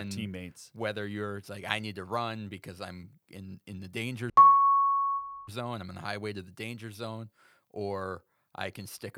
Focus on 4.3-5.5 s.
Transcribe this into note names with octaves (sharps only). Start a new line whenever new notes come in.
C#6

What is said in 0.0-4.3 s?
and teammates. Whether you're it's like I need to run because I'm in in the danger